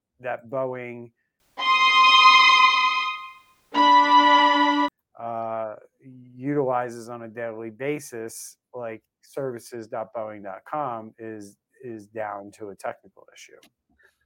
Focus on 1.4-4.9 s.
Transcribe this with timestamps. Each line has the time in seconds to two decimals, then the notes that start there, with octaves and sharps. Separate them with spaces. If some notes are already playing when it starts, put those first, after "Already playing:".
1.60 C6 D#6
3.75 D4 B5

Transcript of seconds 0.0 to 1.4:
that Boeing